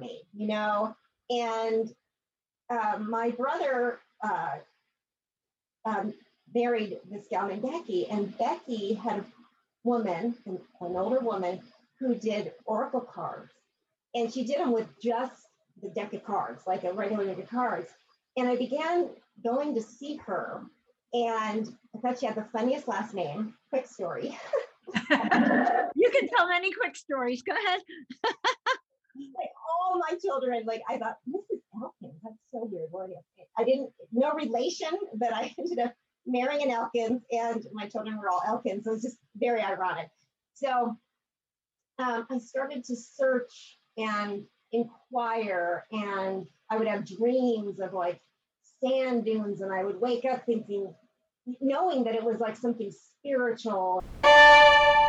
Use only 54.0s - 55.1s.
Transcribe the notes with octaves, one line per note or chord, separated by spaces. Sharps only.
D5 A5